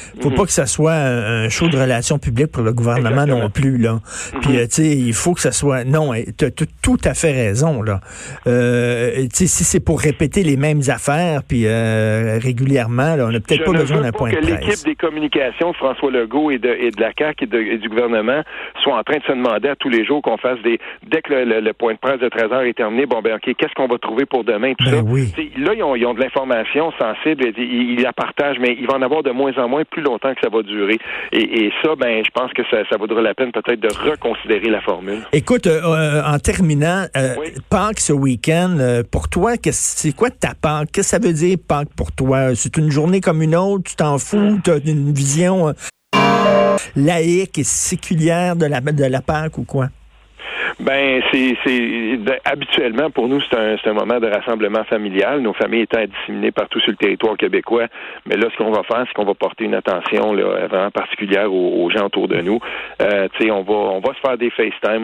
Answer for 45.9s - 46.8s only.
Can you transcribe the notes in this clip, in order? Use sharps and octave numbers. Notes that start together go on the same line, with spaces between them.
C#3 G3 G#3 A#3 E4 C6 D7 F7
D5 D#5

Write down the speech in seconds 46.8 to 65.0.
laïque et séculière de la, de la Pâques ou quoi? Ben, c'est, habituellement pour nous, c'est un, moment de rassemblement familial. Nos familles étant disséminées partout sur le territoire québécois. Mais là, ce qu'on va faire, c'est qu'on va porter une attention là, vraiment particulière aux, gens autour de nous. Euh, tu sais, on va, on va se faire des FaceTime.